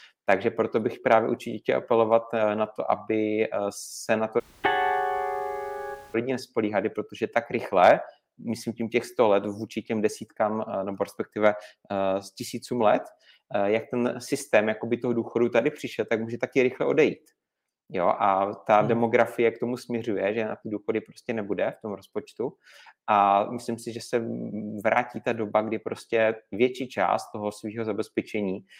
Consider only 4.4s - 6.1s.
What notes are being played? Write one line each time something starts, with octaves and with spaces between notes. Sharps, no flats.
G4 G#4 C#5 F#5 A5